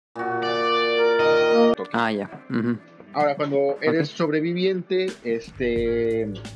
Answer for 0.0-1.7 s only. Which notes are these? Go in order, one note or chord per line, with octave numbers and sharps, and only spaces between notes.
A#2 F#4
D5
A#4
D#3 D#5
A#3 A#4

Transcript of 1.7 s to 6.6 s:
toque Ah, ya. Ahora cuando eres sobreviviente este